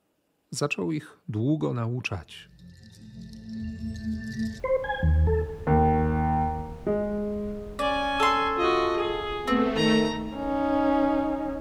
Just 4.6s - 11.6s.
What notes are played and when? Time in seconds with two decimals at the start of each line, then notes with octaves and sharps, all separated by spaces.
4.64 C5
4.84 G#5
5.03 D#2
5.27 A4
5.67 D#2
6.86 G#3
7.79 C#4 D5 G#5
8.20 A4 C6
8.58 F4 F#4 D#5
8.96 G#4
9.47 A3 B3 C4
9.76 D#3 A#5
10.36 C#4 D#4